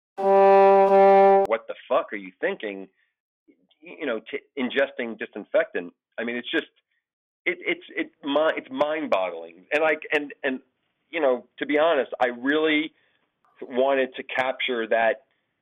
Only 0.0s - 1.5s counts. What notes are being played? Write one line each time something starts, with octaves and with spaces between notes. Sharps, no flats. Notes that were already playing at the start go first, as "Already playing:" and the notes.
G3
G3